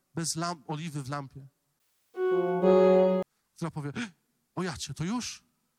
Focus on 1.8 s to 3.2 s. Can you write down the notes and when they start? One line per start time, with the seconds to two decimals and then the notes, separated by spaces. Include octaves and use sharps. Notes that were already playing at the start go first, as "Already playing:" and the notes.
2.16 F#4
2.31 F3
2.62 F#3 G#4